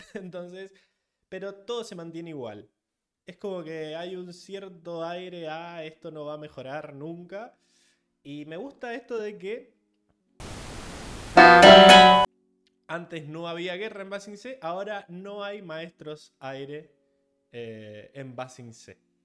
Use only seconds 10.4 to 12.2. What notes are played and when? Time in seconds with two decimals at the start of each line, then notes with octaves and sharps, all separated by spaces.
11.37 F3 B3 F#4
11.62 F#3 G3 E5 G5
11.89 F#5 G#5 B5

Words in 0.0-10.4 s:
Entonces, pero todo se mantiene igual. Es como que hay un cierto aire a esto no va a mejorar nunca. Y me gusta esto de que